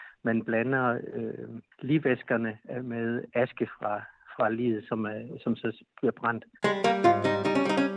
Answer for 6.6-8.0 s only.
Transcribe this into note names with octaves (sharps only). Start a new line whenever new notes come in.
G3 G#3
G3 A#3
G#2 F4
G3 D#4
G3 D#4
C#4
G3 D#4
C#4